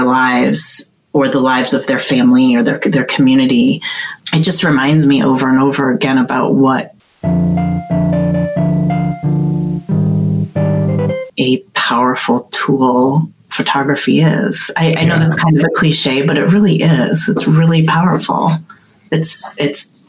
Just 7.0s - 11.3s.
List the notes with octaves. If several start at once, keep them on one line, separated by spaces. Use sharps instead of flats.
F2 D3 F3 E5
F5
F2 D3 F3 E5
D5
D5
D2 D3 F3 E5
F5
D2 D3 F3
G#2 D#3 G3
G#2 D#3 G3 D5
C5
B4
C5